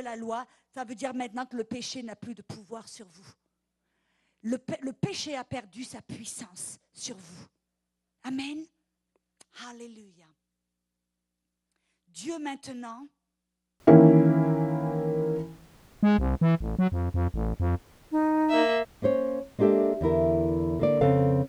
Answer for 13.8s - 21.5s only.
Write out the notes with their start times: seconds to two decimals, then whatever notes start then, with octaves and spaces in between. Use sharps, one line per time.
13.87 D#3 E3 A#3 C#4 E4
16.03 G#3
16.18 C2
16.41 E3
16.60 A1
16.79 F#3
16.92 F2
17.14 F2
17.34 A1
17.60 F2
18.12 D#4
18.49 A#3 E5
19.02 A#3 C#4 C5 C#5
19.59 G#3 A#3 D4 G4 A4 E5
20.01 E2 D3 E4 A#4
20.79 D3 A#3 D5
21.01 F2 C#3 C4 A4 B4 F5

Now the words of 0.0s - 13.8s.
la loi. Ça veut dire maintenant que le péché n'a plus de pouvoir sur vous. Le, péché a perdu sa puissance sur vous. Amen. Alléluia. Dieu maintenant